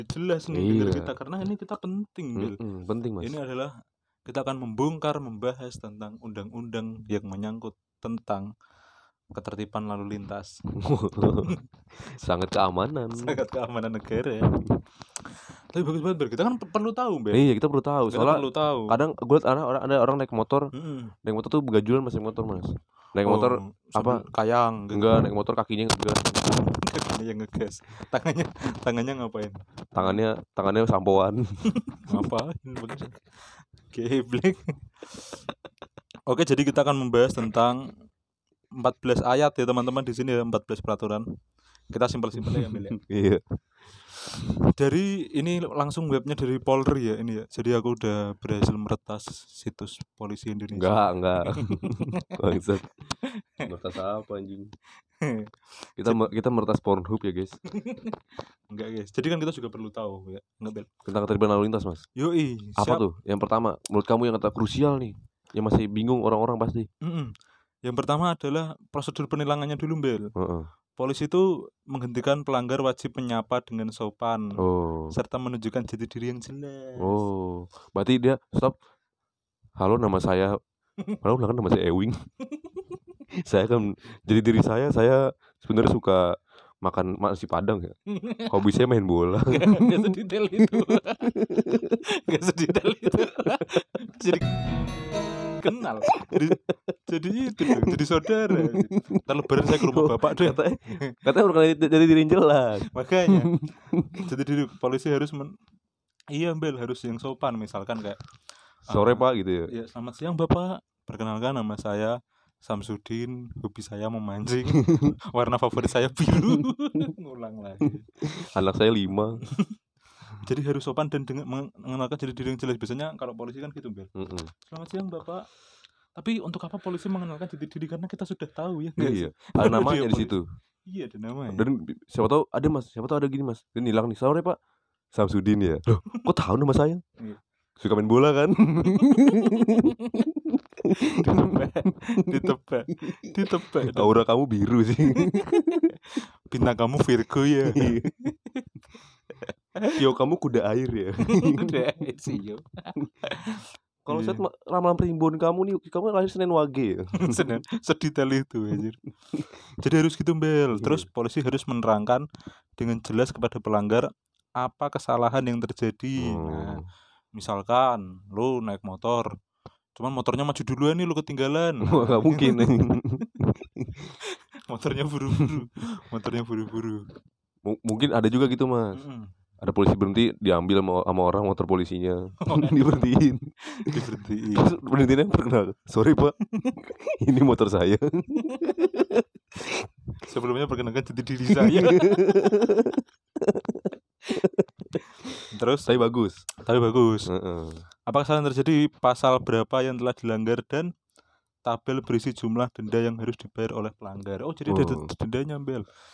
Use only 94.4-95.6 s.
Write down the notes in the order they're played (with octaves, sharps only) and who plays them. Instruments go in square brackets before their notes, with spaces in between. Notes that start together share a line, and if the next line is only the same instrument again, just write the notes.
[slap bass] B2 D#3 F#3 [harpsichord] E5 F#5
[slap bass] F#1 D#2 E3
[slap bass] D#3 [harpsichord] C#5
[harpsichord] G#3 D#4 E4